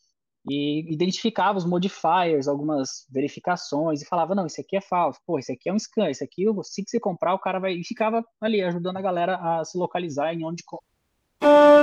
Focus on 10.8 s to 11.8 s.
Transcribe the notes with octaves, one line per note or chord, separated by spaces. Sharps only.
D4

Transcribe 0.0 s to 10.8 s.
E identificava os modifiers, algumas verificações, e falava, não, isso aqui é falso, pô, isso aqui é um scan, isso aqui, se você comprar, o cara vai... E ficava ali, ajudando a galera a se localizar em onde,